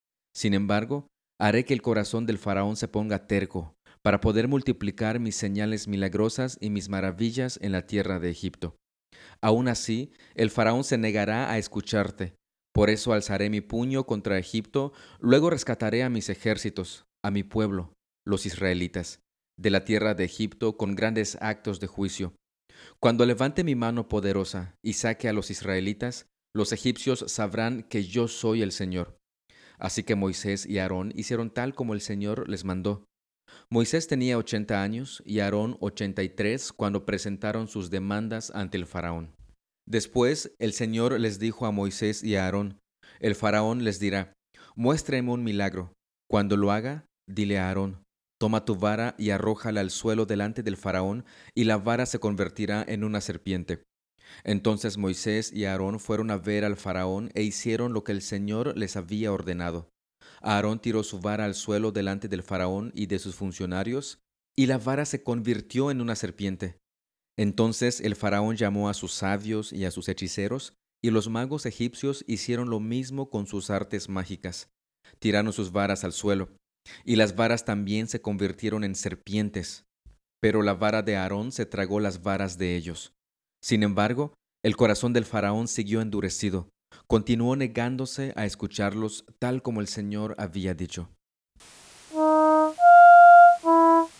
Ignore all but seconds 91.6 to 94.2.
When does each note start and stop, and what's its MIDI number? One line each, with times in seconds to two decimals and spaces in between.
92.13 92.68 63
92.81 93.52 77
93.66 94.00 64